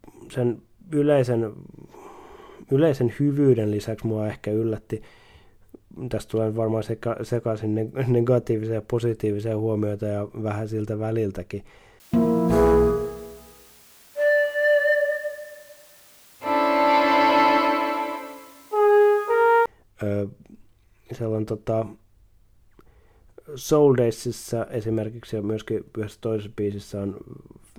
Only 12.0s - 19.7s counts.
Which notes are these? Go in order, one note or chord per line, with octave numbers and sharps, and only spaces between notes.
F3 A#3 E4
B1 E3 G#4
D5
C#4 D4 E4 A4 C5
G#4
A#4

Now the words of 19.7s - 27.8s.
Öö, siellä on tota, Soul Daysissa esimerkiksi ja myöskin yhdessä toisessa biisissä on